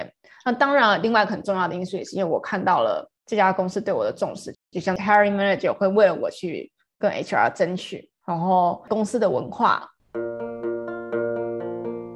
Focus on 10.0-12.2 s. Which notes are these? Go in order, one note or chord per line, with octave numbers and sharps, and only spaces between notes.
A#2
A#3
A#2
F4
A#2
A#3
F3
A#3